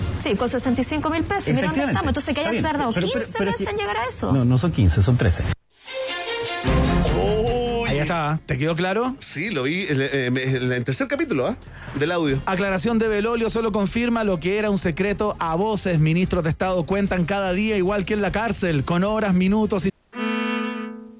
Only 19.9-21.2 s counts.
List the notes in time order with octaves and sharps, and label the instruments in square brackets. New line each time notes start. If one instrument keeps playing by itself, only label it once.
[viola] A3 B3